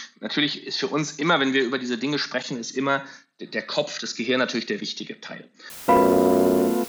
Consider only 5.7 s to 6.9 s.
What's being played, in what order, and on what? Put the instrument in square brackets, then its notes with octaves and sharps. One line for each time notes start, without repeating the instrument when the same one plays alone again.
[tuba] F#2 [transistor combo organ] A3 B3 F4 [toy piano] B4 F5 B5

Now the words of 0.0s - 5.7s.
natürlich ist für uns immer, wenn wir über diese Dinge sprechen, ist immer der Kopf, das Gehirn natürlich der wichtige Teil.